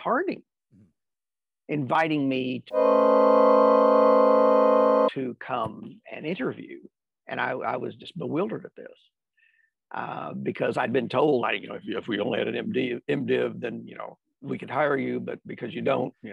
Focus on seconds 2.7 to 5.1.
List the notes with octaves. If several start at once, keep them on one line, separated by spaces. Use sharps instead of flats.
A3 C#4 B4 C5 D#5